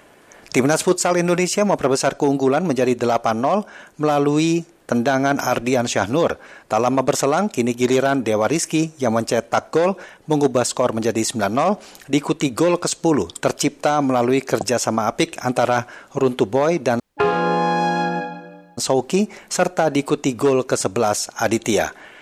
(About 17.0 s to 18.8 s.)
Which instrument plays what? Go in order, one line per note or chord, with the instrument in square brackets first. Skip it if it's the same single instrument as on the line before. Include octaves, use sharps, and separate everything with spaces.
[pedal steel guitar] F3 F4 [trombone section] B3 D4 B4 [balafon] G#4 [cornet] G#5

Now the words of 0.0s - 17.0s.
Timnas Futsal Indonesia memperbesar keunggulan menjadi 8-0 melalui tendangan Ardian Syahnur. Tak lama berselang, kini giliran Dewa Rizky yang mencetak gol mengubah skor menjadi 9-0, diikuti gol ke-10 tercipta melalui kerjasama apik antara Runtu Boy dan